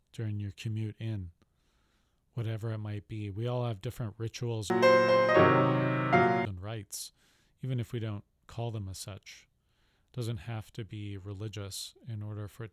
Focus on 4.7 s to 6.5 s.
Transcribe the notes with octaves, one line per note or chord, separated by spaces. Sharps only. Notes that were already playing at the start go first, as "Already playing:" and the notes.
Already playing: A#2 F#3 F#5
C5
C5
D#5
C3 D#3 F#3 C#5
A#2 F#3 F5